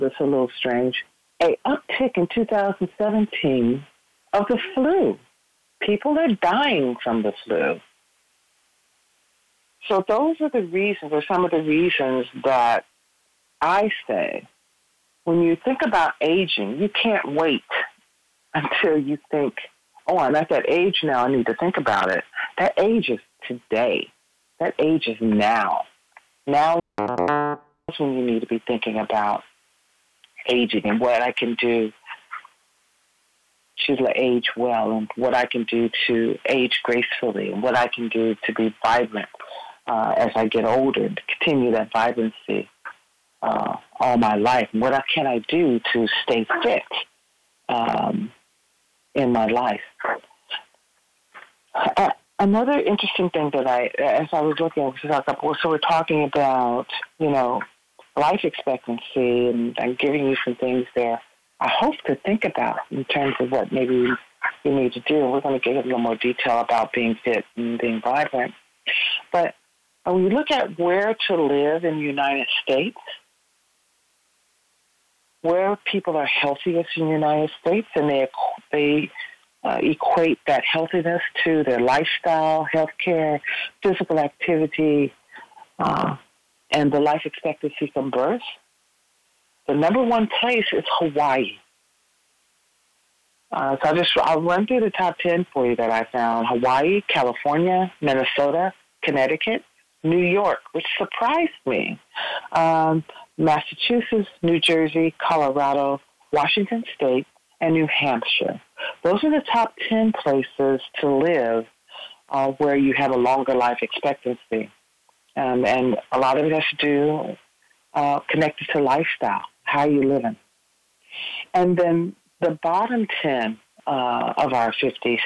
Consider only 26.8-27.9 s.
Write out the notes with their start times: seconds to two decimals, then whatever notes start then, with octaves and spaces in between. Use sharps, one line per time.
26.98 G#2
27.08 B2
27.18 F2
27.28 D3